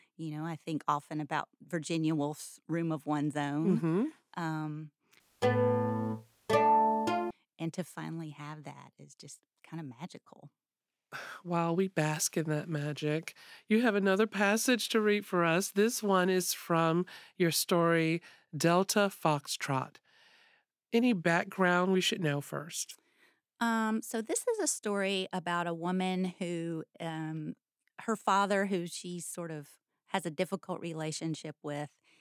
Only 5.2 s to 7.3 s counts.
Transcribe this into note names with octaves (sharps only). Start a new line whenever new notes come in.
A2 B3
A3 D4
F4